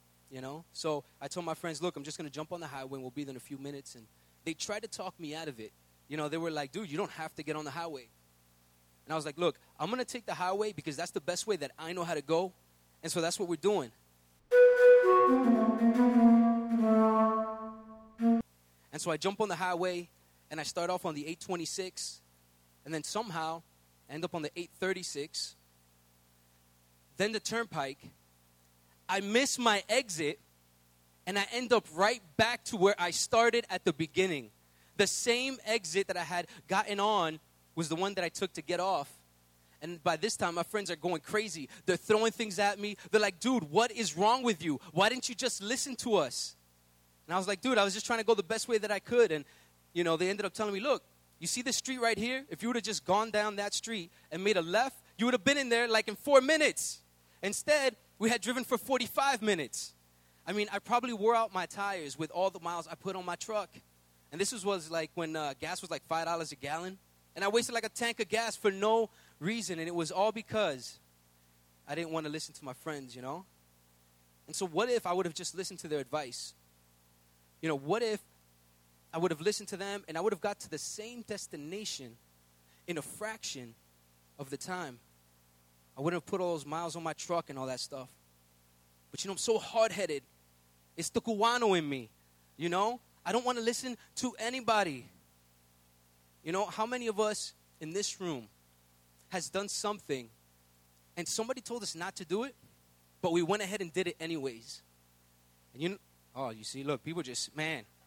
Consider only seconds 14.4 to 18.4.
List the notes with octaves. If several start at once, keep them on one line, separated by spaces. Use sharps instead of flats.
B4
B4
F#4
C4
A#3
A3
A#3
B3
A#3
A#3
A3
A#3